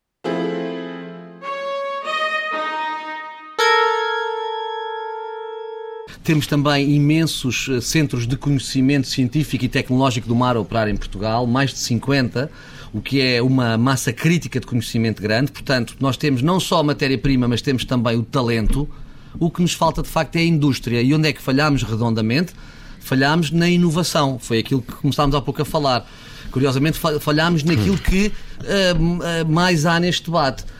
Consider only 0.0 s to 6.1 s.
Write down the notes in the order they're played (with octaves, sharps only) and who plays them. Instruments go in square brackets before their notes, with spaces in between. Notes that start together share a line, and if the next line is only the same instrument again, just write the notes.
[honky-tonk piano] F3 A3 C4 E4 G#4
[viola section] C#5
D#5
D#4
[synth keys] A4 A#4 G#6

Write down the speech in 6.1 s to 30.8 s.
Temos também imensos eh, centros de conhecimento científico e tecnológico do mar a operar em Portugal, mais de 50 o que é uma massa crítica de conhecimento grande. Portanto, nós temos não só a matéria-prima, mas temos também o talento o que nos falta de facto é a indústria. E onde é que falhámos redondamente? Falhámos na inovação. Foi aquilo que começámos há pouco a falar. Curiosamente, falhámos naquilo que uh, mais há neste debate.